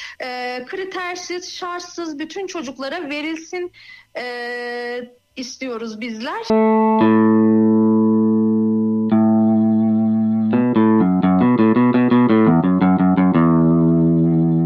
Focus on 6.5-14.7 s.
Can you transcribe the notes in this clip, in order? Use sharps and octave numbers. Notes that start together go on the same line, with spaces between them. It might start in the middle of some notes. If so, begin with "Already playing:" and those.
Already playing: A3
A2
A2
B2
A2
F#2
F#2
B2
A2
B2
B2
B2
A2
E2
F#2
F#2
F#2
F#2
E2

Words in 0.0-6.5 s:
Ee, kritersiz, şartsız bütün çocuklara verilsin e, istiyoruz bizler.